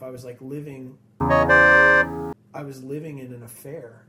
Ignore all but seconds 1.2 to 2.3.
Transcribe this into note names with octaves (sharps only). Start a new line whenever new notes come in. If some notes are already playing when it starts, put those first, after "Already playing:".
Already playing: E2 C#3
C#5 D#5
C5 D5